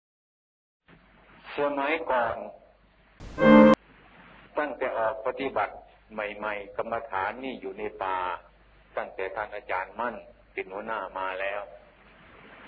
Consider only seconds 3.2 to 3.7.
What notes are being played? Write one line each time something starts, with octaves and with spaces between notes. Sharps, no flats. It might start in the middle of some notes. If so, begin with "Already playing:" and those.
D#3 A3 D4 C5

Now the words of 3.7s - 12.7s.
ตั้งแต่ออกปฏิบัติใหม่ ๆ กรรมฐานนี่อยู่ในป่าตั้งแต่ท่านอาจารย์มั่นเป็นหัวหน้ามาแล้ว